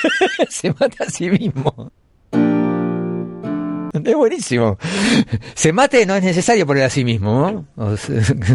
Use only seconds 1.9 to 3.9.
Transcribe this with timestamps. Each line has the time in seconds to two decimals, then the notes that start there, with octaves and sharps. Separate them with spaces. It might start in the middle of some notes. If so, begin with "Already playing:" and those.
2.33 A#2 F3 A#3 D4 G4
3.43 F2 D3 A3